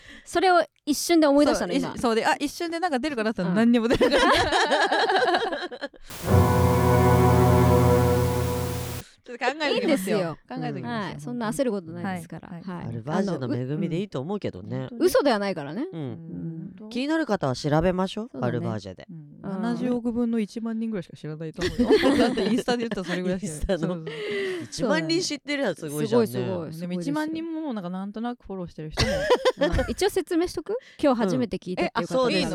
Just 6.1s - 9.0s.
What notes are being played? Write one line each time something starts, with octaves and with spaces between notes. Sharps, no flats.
F2 B2